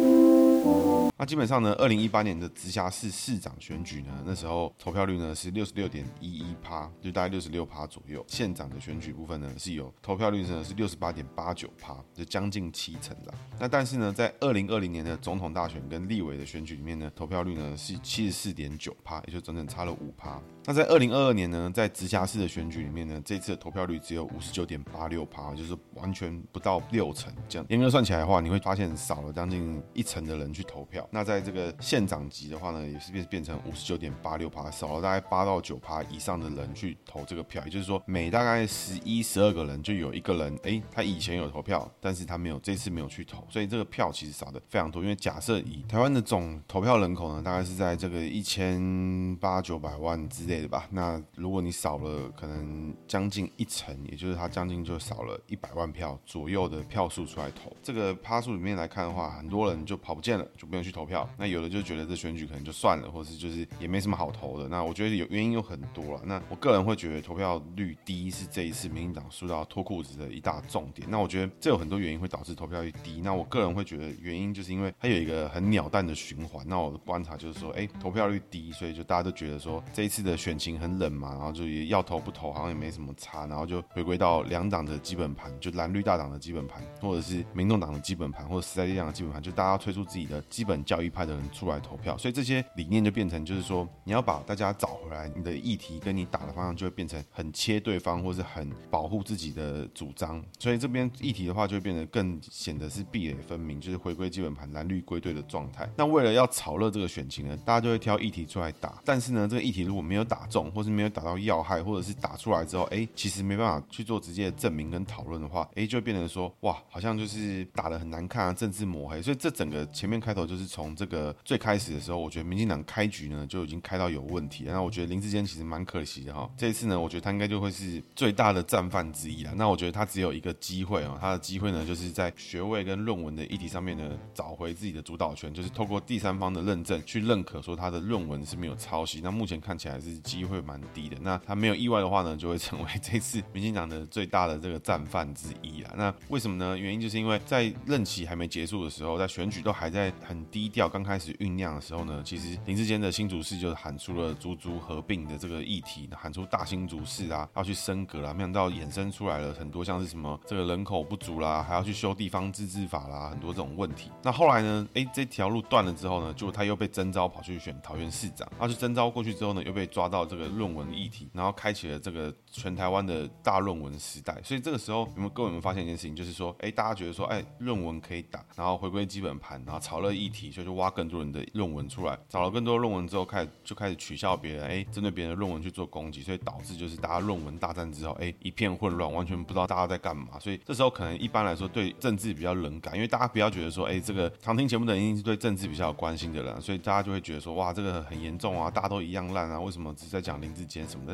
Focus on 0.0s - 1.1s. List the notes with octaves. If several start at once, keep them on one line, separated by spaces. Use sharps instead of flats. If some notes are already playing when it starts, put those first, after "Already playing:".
Already playing: C4 E4
F2 D3 B3 D4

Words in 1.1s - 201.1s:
那基本上呢，二零一八年的直辖市市长选举呢，那时候投票率呢是六十六点一一趴，就大概六十六趴左右。县长的选举部分呢是有投票率呢是六。十八点八九趴，就将近七成了。那但是呢，在二零二零年的总统大选跟立委的选举里面呢，投票率呢是七十四点九趴，也就整整差了五趴。那在二零二二年呢，在直辖市的选举里面呢，这次的投票率只有五十九点八六趴，就是完全不到六成。这样严格算起来的话，你会发现少了将近一成的人去投票。那在这个县长级的话呢，也是变变成五十九点八六趴，少了大概八到九趴以上的人去投这个票。也就是说，每大概十一、十二个人就有一个人，哎，他以前有投票，但是他没有这次没有去投，所以这个票其实少的非常多。因为假设以台湾的总投票人口呢，大概是在这个一千八九百万之类的吧。那如果你少了可能将近一成，也就是他将近就少了一百万票左右的票数出来投。这个趴数里面来看的话，很多人就跑不见了，就不用去投票。那有的就觉得这选举可能就算了，或是就是也没什么好投的。那我觉得有原因有很多了。那我个人会觉得投票率低是这一次民进党输到脱裤子的一大重点。那我觉得这有很多原因会导致投票率低。那我个人会觉得原因就是因为它有一个很鸟蛋的循环。那我的观察就是说，哎，投票率低，所以就大家都觉得说这一次的选情很冷嘛，然后就也要投不投好像也没什么差，然后就回归到两党的基本盘，就蓝绿大党的基本盘，或者是民众党的基本盘，或者时代力量的基本盘，就大家推出自己的基本教义派的人出来投票，所以这些理念就变成就是说，你要把大家找回来，你的议题跟你打的方向就会变成很切对方，或是很保护自己的主张，所以这边议题的话就会变得更显得是壁垒分明，就是回归基本盘，蓝绿归队的状态。那为了要炒热这个选情呢，大家就会挑议题出来打，但是呢，这个议题如果没有打中，或是没有打到要害，或者是打出来之后，哎，其实没办法去做直接的证明跟讨论的话，哎，就会变成说，哇，好像就是打得很难看啊，政治抹黑。所以这整个前面开头就是从这个最开始的时候，我觉得民进党开局呢就已经开到有问题。那我觉得林志坚其实蛮可惜的哈，这一次呢，我觉得他应该就会是最大的战犯之一了。那我觉得他只有一个机会啊，他的机会呢就是在学位跟论文的议题上面呢找回自己的主导权，就是透过第三方的认证去认可说他的论文是没有抄袭。那目前看起来是机会蛮低的。那他没有意外的话呢，就会成为这次民进党的最大的这个战犯之一啊。那为什么呢？原因就是因为在任期还没结束的时候，在选举都还在很低调，刚开始酝酿的时候呢，其实林志坚的新竹市就喊出了竹竹合并的这个议题，喊出大新竹市啊要去升格啦，没想到衍生出来了很多像是什么这个人口不足啦，还要去修地方自治法啦，很多这种问题。那后来呢，哎，这条路断了之后呢，就他又被征召跑去选桃园市长，他去征召过去之后呢，又被抓到这个论文议题，然后开启了这个全台湾的大论文时代。所以这个时候，有没有各位有没有发现一件事情，就是说，哎，大家觉得说，哎，论文可以打，然后回归基本盘，然后炒热议题，所以就挖更多人的论文出来，找了更多论文之后，开始就开始取笑别人，哎，针对别人的论文去做攻击，所以导致就是大家论文大战之后，哎，一片混乱，完全不知道大家在干嘛。所以这时候可能一般来说对政治比较冷感，因为大家不要觉得说，哎，这个常听节目的人一定是对政治比较有关心的人，所以大家就会觉得说，哇，这个很严重啊，大家都一样烂啊，为什么只是在讲林志坚什么的？